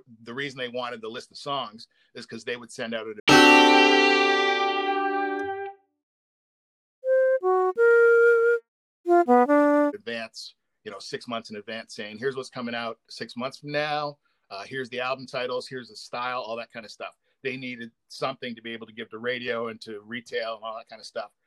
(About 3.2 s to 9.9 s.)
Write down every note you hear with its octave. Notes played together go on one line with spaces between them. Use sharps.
C4 D4 F#4 G4 A4
C5
F#4
A#4
F4
B3
D4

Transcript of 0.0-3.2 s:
the reason they wanted the list of songs is because they would send out an